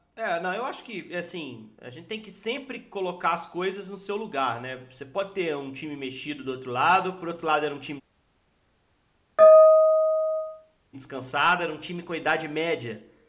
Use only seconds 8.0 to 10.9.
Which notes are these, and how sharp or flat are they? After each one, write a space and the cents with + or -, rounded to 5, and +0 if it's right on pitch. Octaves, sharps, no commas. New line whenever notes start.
D#5 +25 D#6 +0